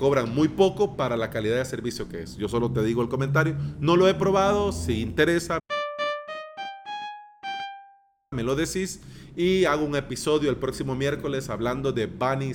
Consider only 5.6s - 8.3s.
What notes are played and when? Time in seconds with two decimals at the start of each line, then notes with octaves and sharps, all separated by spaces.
5.70 D5
5.99 D5
6.28 D#5
6.57 G5
6.86 G#5
7.44 G5